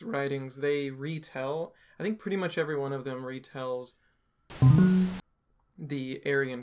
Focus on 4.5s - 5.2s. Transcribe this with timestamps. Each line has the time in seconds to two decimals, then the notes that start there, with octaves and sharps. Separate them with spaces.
4.62 C3
4.70 D#3
4.78 F#3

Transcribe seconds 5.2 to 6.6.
the Arian